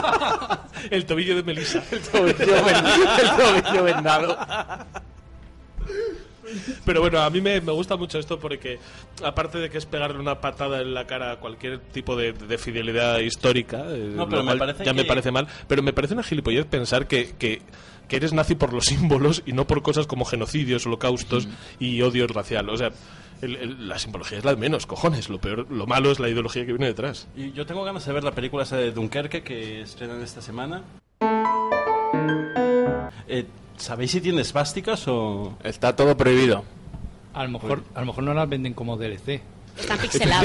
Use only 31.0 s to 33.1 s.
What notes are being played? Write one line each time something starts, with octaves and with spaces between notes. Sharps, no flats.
A3
B5
D5
A4
D#3
G6
B3
C#2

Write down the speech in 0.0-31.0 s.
El tobillo de Melissa. El tobillo el tobillo vendado. Pero bueno, a mí me, me gusta mucho esto porque, aparte de que es pegarle una patada en la cara a cualquier tipo de, de fidelidad histórica, eh, No, pero me parece ya me parece mal, pero me parece una gilipollez pensar que, que, que eres nazi por los símbolos y no por cosas como genocidios, holocaustos y odio racial. O sea, el- el- la simbología es la de menos, cojones. Lo peor, lo malo es la ideología que viene detrás. Y yo tengo ganas de ver la película esa de Dunkerque que estrenan esta semana.